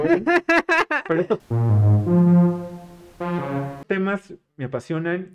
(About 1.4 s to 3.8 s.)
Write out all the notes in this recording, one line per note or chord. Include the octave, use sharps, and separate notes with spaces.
A#2
G#2
G#2
F3
F3
F3
C#3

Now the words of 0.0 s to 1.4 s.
hoy. pero estos